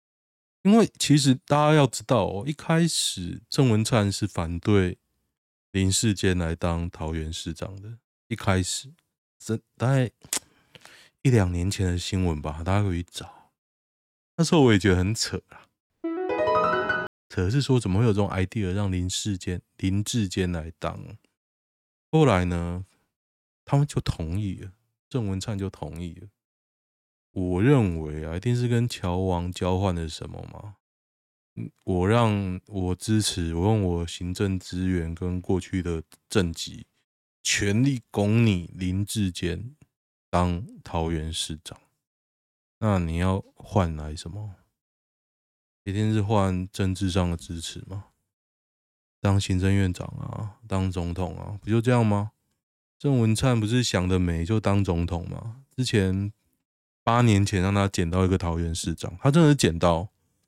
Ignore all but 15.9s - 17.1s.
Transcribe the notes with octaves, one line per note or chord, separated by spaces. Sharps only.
E4
F#4
G#4 B4
D#5
A4 B5
D#6
E6
F#4 F#6
G#4
F#6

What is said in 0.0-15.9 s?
因为其实大家要知道哦，一开始郑文灿是反对林世坚来当桃园市长的。一开始，这大概一两年前的新闻吧，大家可以找。那时候我也觉得很扯啊，